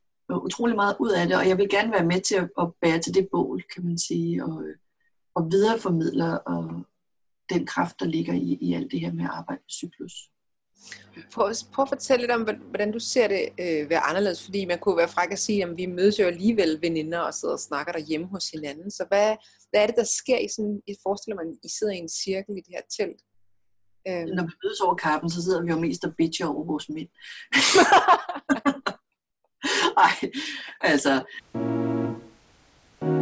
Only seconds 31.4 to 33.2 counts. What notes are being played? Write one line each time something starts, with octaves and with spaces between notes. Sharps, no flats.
A#2 A#3 C#4 E4
D#3 A#3 C#4 F#4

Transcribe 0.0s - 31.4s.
utrolig meget ud af det, og jeg vil gerne være med til at, at bære til det bål, kan man sige, og, og videreformidle og den kraft, der ligger i, i alt det her med at arbejde med cyklus. Prøv, prøv at fortælle lidt om, hvordan du ser det øh, være anderledes, fordi man kunne være fræk at sige, at vi mødes jo alligevel veninder og sidder og snakker derhjemme hos hinanden. Så hvad, hvad er det, der sker i sådan, jeg forestiller mig, I sidder i en cirkel i det her telt? Øhm. Når vi mødes over kaffen, så sidder vi jo mest og bitcher over vores mænd. Nej, altså,